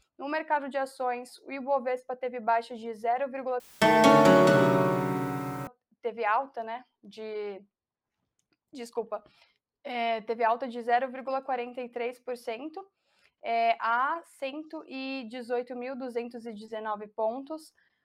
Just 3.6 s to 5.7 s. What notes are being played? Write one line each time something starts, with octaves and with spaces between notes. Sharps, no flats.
D#3 A3
D3 C#4
C#3 F#3
C#3
C3 F#4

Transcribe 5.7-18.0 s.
teve alta, né, de desculpa, é, teve alta de 0,43% é, a 118.219 pontos.